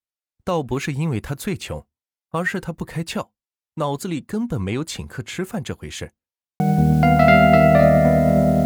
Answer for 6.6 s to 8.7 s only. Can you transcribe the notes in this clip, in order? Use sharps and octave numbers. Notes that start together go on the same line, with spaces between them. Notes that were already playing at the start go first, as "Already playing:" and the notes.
Already playing: D#3 G3 F#5
D#2
B3 F5
E5
G3 F5
D#3 E5
D5
D#2 D#5
B3
G3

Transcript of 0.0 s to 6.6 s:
倒不是因为他最穷，而是他不开窍，脑子里根本没有请客吃饭这回事。